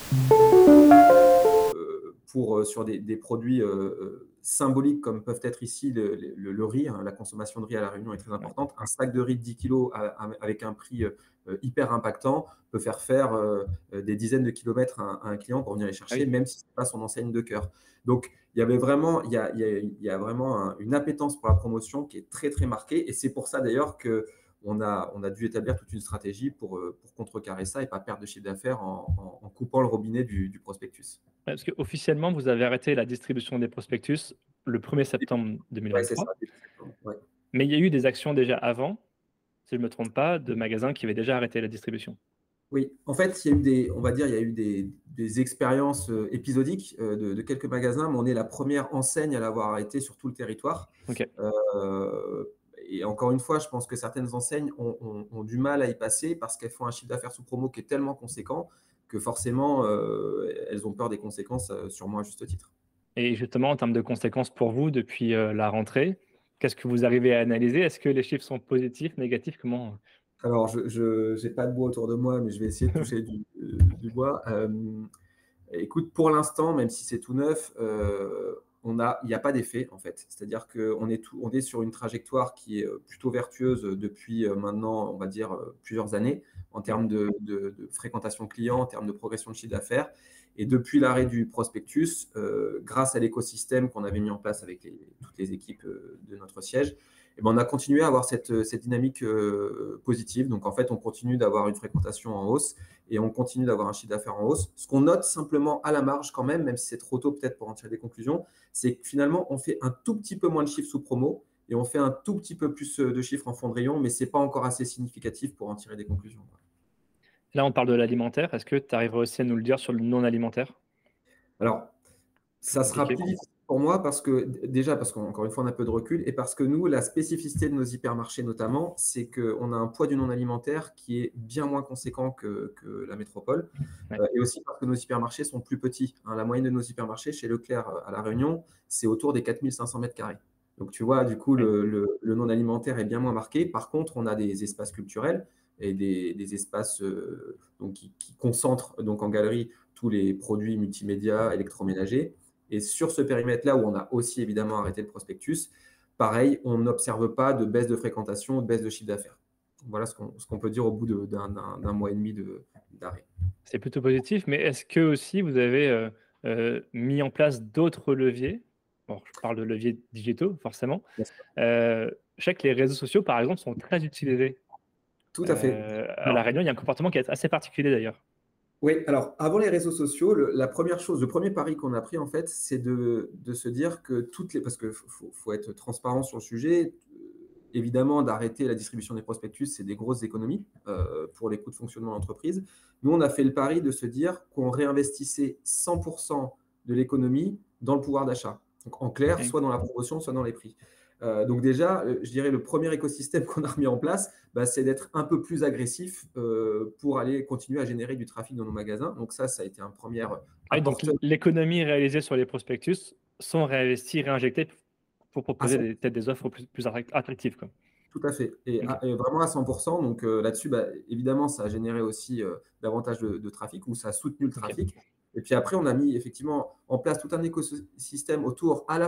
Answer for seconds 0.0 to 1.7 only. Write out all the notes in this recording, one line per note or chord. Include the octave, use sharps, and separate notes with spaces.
C3
A4
F#4
D4
F5
C5
A4